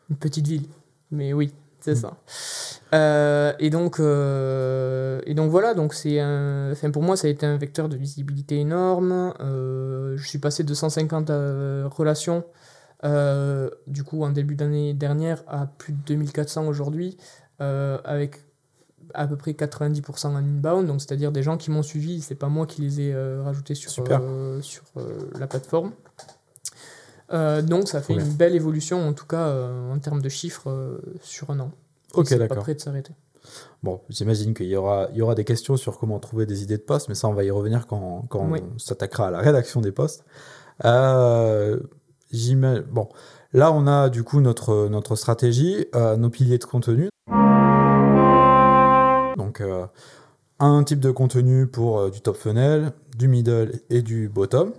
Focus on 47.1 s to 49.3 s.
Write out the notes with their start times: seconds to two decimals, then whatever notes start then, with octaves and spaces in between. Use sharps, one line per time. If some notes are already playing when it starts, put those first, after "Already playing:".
47.31 C#2 A#3
48.15 C4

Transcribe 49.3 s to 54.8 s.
Donc, euh, un type de contenu pour euh, du top funnel, du middle et du bottom.